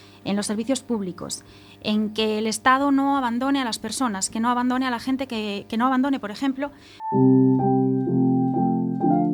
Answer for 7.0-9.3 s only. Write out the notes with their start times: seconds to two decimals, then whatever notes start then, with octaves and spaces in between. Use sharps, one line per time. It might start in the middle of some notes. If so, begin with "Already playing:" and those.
Already playing: A5
7.12 C3 G3
7.59 C3 G3 G5
8.06 C3 F3 A3
8.54 C3 F3 A3 G5
9.00 D3 F3 A3 G5
9.10 F5